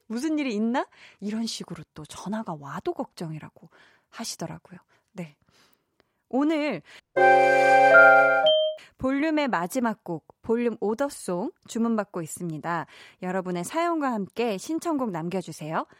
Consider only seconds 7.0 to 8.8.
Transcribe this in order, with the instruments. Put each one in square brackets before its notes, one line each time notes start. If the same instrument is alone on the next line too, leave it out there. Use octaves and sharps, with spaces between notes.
[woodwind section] C#3 C5 G5 [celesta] F#4
[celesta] E5 F6
D#5 G7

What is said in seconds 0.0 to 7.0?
무슨 일이 있나? 이런 식으로 또 전화가 와도 걱정이라고 하시더라고요. 네. 오늘